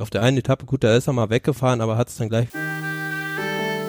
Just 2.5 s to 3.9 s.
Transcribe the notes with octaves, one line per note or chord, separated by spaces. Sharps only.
D#3 G4
G4
G4
G3 A4
A3